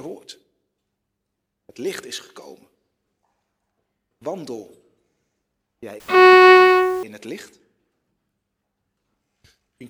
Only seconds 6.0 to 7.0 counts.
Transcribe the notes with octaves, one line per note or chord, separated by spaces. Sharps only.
F#4